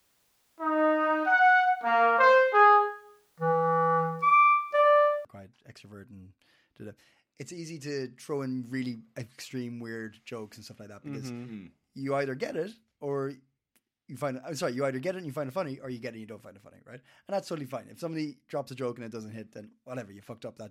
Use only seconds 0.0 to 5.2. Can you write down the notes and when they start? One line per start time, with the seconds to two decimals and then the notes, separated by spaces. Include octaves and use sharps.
0.60 D#4
1.26 F#5
1.83 A#3
2.18 C5
2.53 G#4
3.40 E3
4.22 D6
4.74 D5